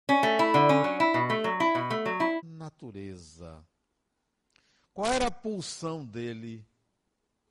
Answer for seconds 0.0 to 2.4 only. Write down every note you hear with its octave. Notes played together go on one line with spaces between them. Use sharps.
C#4
A3
E4
D3
C#4
F#3
E4
B2
A3
F#3
E4
B2
A3
F#3
E4